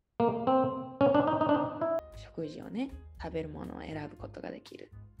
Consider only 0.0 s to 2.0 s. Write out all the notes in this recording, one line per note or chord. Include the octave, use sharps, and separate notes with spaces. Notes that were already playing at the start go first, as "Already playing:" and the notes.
A#3
C4
C#4
D4
D#4
D#4
D4
D#4
E4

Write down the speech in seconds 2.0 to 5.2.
食事をね食べるものを選ぶことができる。